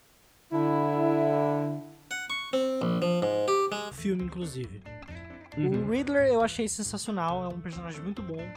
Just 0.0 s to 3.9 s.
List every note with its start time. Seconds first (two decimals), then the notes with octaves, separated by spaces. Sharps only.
0.52 D3 E4
2.11 F#5
2.30 C#6
2.53 C4
2.82 A#1
3.02 F3
3.22 G#2
3.48 G4
3.72 G#3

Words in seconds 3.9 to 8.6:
filme, inclusive. uhum. O Riddler eu achei sensacional, é um personagem muito bom.